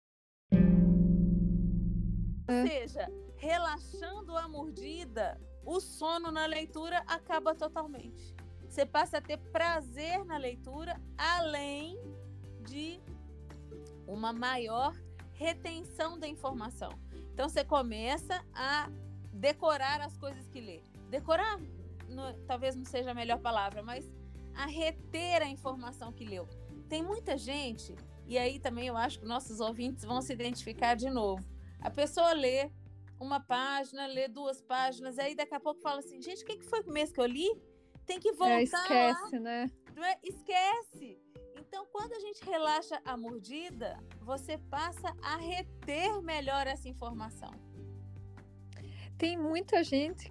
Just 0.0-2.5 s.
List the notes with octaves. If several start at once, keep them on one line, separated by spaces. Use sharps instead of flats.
D1 A1 F3 G3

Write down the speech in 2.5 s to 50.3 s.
é. seja, relaxando a mordida, o sono na leitura acaba totalmente. Você passa a ter prazer na leitura, além de uma maior retenção da informação. Então, você começa a decorar as coisas que lê. Decorar no, talvez não seja a melhor palavra, mas a reter a informação que leu. Tem muita gente, e aí também eu acho que nossos ouvintes vão se identificar de novo. A pessoa lê uma página, lê duas páginas, aí daqui a pouco fala assim: gente, o que, foi o mês que eu li? Tem que voltar. É, esquece, lá. né? É? Esquece. Então, quando a gente relaxa a mordida, você passa a reter melhor essa informação tem muita gente